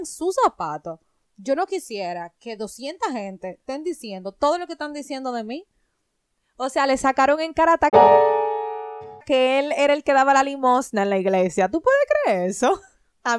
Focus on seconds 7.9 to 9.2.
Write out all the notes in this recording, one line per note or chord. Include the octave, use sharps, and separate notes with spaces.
G#4 A4 D5 F#5 G#5 A#5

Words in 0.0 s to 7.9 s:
sus zapatos, yo no quisiera que 200 gente estén diciendo todo lo que están diciendo de mí. O sea, le sacaron en carata